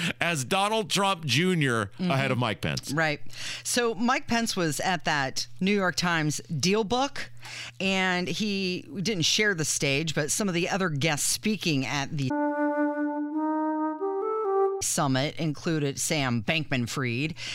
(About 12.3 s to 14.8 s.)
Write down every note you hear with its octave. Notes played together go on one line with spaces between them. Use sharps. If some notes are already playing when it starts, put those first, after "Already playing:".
Already playing: D4
D#4
G4
A4
G4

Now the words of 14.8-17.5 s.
summit included Sam Bankman Fried